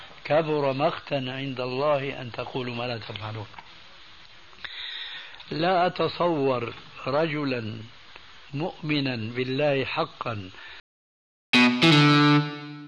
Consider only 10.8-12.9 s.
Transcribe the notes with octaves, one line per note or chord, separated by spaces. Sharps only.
B2
E3
D3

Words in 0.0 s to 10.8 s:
كبر مقتا عند الله أن تقولوا ما لا تفعلون. لا أتصور رجلا مؤمنا بالله حقا